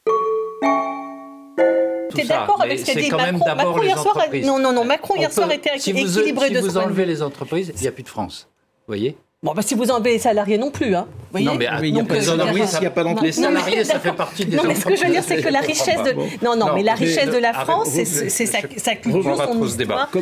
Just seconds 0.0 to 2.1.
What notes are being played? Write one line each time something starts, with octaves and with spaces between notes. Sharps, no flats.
A4 C#6
C#4 E5 G5 G#5 C#6
E4 C5 D#5 F#5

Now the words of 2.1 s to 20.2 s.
J'étais d'accord avec ce qu'a dit Macron. Macron hier soir, non, non, non. Macron hier soir était équilibré si de vous enlevez les entreprises, il n'y a plus de France. Vous voyez? Bon, bah, si vous enlevez les salariés non plus, hein. Voyez non, mais il n'y a pas a d'entreprise. Les salariés, ça fait partie des Non, mais ce que je veux dire, c'est que la richesse de. Non, non, mais la richesse de la France, c'est sa culture, son histoire.